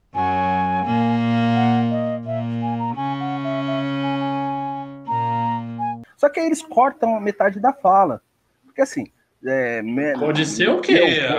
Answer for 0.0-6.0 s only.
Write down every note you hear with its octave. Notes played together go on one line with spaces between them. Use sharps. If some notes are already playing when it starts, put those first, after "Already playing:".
F#2 F#3 G#5
A#2 A#3
F#5
D#5
A#2 A#3 E5
G#5
A#5
C#3 C#4 G#5
F#5
E5
E5
G#5
G#5
A#2 A#3 A#5
G#5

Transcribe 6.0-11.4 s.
Só que aí eles cortam a metade da fala. Porque assim. É, pode ser o quê,